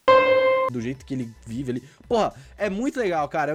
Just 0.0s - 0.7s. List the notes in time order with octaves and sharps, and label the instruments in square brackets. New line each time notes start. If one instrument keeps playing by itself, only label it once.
[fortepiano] C5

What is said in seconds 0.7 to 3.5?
Do jeito que ele vive ali. Porra, é muito legal, cara.